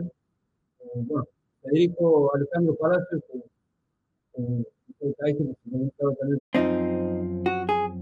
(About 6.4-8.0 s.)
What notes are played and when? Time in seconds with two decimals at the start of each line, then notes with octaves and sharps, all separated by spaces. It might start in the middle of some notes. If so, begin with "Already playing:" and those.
6.55 F#2 F3 C4 D#4
7.46 F#4
7.69 G#4